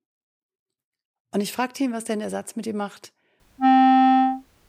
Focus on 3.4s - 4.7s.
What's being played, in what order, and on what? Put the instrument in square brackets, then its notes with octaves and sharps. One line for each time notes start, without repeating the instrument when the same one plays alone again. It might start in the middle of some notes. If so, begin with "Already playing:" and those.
[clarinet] C4